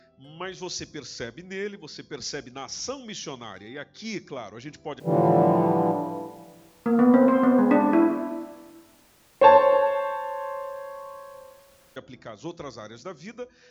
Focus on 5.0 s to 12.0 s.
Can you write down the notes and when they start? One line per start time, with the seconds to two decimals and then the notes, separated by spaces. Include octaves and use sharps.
5.02 A2 D3 E3 F3 G3
6.86 A#3
6.99 B3
7.14 C4
7.28 C5
7.43 B3
7.59 G#3
7.71 D4
7.93 E4
9.41 C5 C#5 A5